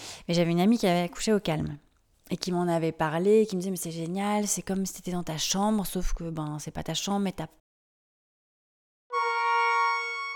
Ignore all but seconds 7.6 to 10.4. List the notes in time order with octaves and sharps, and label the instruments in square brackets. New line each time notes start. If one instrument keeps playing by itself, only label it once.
[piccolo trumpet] A#4 [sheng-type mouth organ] C#6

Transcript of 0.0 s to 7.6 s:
Mais j'avais une amie qui avait accouché au calme et qui m'en avait parlé, qui me disait mais c'est génial, c'est comme si tu étais dans ta chambre, sauf que ben c'est pas ta chambre, mais tu